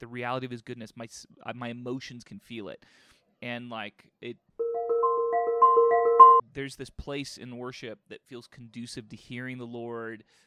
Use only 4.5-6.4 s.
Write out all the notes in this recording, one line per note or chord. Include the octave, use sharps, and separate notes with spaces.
A#4
F5
A#4
C6
A#4
F5
A#4
C6
A#4
F5
A#4
C6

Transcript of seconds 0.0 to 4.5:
The reality of His goodness. My uh, my emotions can feel it, and like it.